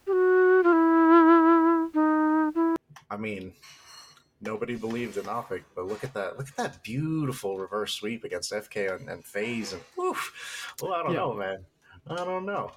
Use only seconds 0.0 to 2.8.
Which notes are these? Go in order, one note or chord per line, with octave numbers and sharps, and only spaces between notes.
G4
F#4
F4
E4
D#4
E4